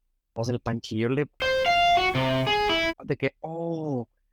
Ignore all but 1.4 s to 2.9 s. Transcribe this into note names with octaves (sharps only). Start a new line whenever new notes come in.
C5
F5
F#4
C3
G#4
E4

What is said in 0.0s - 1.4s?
Pues el panchillo le.